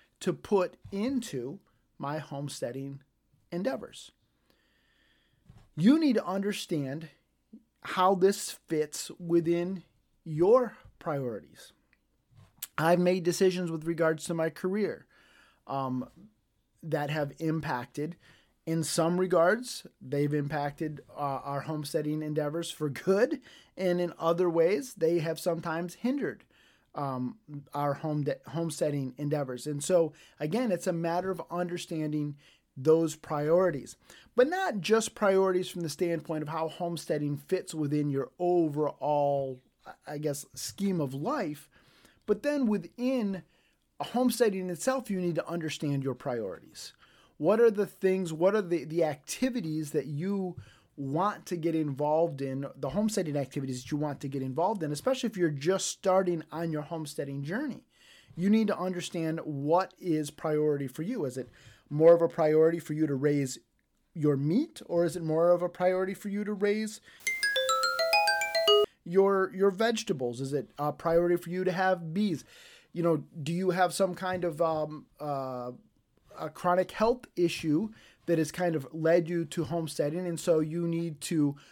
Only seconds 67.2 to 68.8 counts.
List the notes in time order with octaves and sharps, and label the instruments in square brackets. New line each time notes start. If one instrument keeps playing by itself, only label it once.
[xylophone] C7
G#6
C5
E6
F6
E5
G#5
G6
D7
E5
G#4